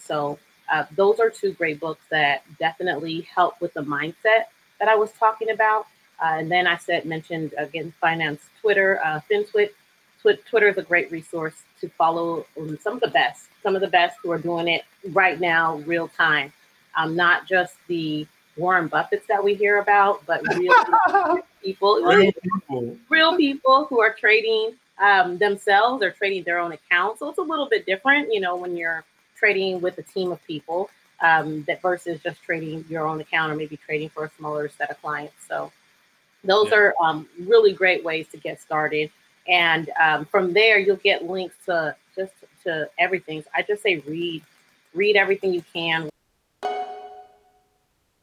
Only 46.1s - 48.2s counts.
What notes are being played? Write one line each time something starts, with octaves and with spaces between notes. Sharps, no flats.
G#4 F#5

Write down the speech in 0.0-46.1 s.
So uh, those are two great books that definitely help with the mindset that I was talking about. Uh, and then I said mentioned again finance Twitter, uh, FinTwit. Twi- Twitter is a great resource to follow um, some of the best, some of the best who are doing it right now, real time. Um, not just the Warren Buffetts that we hear about, but real people, Real people. real people who are trading um, themselves or trading their own accounts. So it's a little bit different, you know, when you're trading with a team of people um, that versus just trading your own account or maybe trading for a smaller set of clients. So those Yeah. are um, really great ways to get started. And um, from there, you'll get links to just to everything. So I just say read, read everything you can.